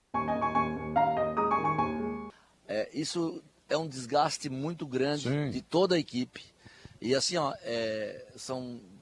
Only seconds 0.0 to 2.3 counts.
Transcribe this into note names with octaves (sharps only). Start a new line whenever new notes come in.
D#2 G#5 C#6
D#5 G#5
D#2
G#5 C#6
D#2 G#5 C#6
D#2
D#2 F5 A#5
D#2 D#5
G#3 A#5 D#6
G#5 C#6
D#3
G#5 C#6
D#2 G#5 C#6
G#3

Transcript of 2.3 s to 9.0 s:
é, isso é um desgaste muito grande Sim. de toda a equipe. E assim, ó, é, são